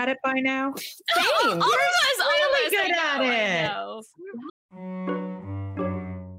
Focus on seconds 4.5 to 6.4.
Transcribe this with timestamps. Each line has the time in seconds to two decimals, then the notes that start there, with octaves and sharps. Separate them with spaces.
4.73 F#3
5.07 D4 F#4 B4
5.42 G2
5.76 F#2 D4 G4 C#5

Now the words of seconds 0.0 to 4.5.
at it by now? Same. all of us, all really of us. good I at it.